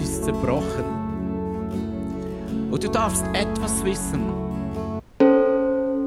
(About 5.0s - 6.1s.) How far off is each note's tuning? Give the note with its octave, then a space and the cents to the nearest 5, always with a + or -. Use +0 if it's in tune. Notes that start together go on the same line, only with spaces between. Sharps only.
C#4 +0 A4 +0 C5 +0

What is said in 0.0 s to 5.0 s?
ist zerbrochen. Und du darfst etwas wissen.